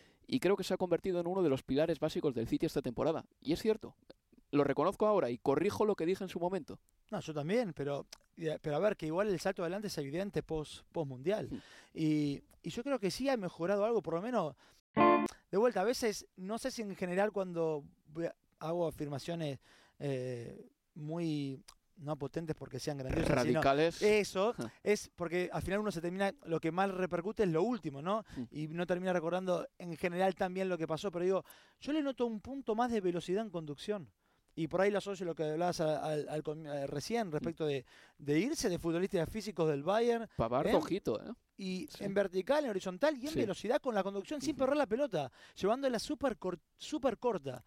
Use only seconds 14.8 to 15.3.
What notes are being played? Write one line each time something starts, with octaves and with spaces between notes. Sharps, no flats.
A3 D4 F4